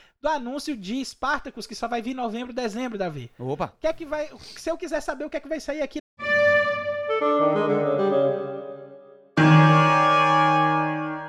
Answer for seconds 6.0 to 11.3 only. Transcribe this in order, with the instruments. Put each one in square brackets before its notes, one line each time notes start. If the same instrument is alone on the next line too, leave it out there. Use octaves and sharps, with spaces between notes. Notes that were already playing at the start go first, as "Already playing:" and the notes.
[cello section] D5
[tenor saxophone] A4
D4
D#3
G#3
D3
C#3
G3
C#3
[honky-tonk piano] D#3 [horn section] C#5 D5 G#5